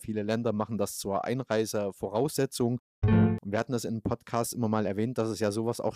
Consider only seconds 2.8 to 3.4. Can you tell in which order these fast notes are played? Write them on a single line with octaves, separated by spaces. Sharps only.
G#2 A3 F3